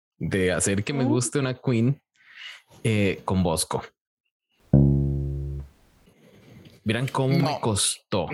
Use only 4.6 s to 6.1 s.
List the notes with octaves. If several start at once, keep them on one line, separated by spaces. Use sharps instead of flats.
C#2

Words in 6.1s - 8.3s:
Miran cómo me costó.